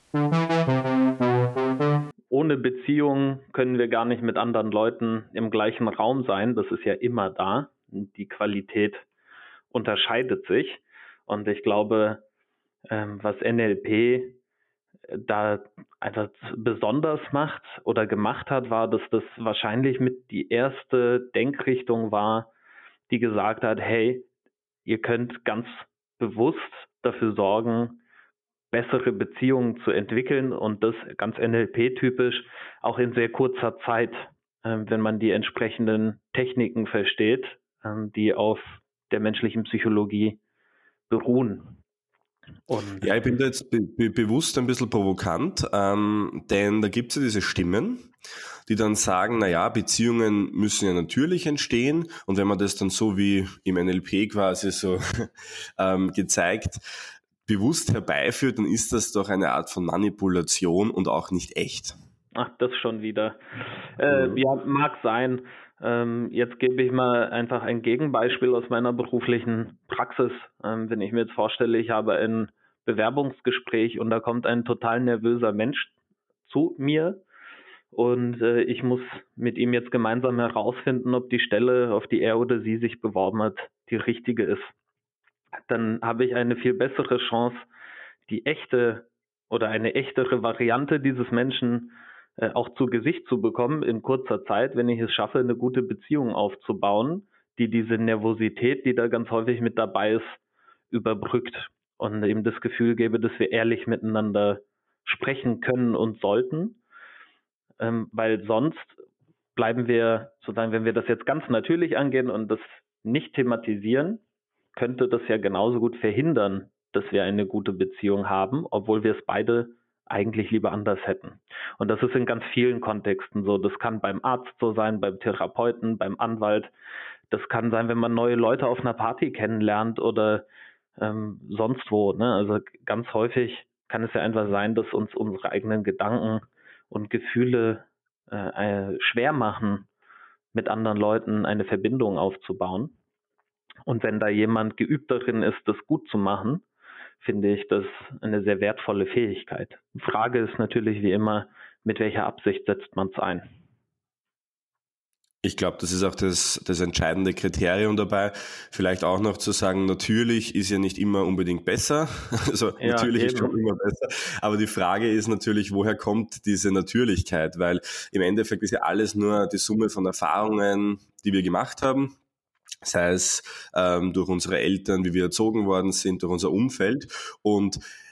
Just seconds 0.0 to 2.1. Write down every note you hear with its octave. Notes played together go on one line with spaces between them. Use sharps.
D3
E3
E3
C3
C3
B2
C3
D3